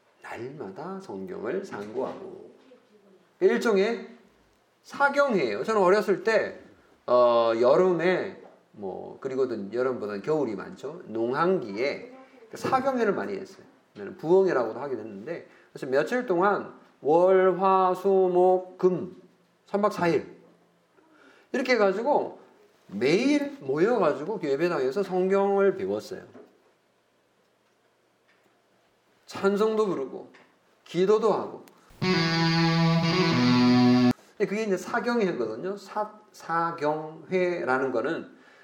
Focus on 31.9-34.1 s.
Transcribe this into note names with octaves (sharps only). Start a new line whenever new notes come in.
F#3
E3
E3
F#3
E3
B2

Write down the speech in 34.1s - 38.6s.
그게 이제 사경회거든요. 사, 사경회라는 거는